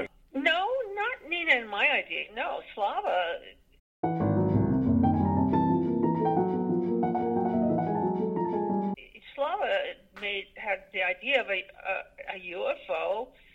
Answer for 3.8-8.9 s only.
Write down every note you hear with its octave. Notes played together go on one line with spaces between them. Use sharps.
E3 F#5
G#1
F#3
C2
C3
F#1
D#3 G5
G#5
G3
A#5
C3 A5
E3 A5
F3
A#3
E3 A#5
A#5
A3
G5
F#3 F#5
B3
F3
A#3
F3 F#5
F#5
A#3 G#5
F#3 G5
F#5
D#2 E5
D#5
E3 E5
F#5
G#3 G#5
A5
F#3
A3
F3 A#5
A5
G#3 G#5
G3 G#5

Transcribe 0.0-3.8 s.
I, no, not Nina and my idea. No, Slava